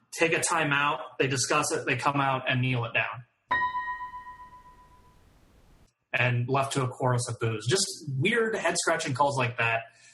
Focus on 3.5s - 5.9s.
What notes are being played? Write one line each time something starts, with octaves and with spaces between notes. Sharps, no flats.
B5 A#6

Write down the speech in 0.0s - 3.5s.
Take a timeout. They discuss it. They come out and kneel it down,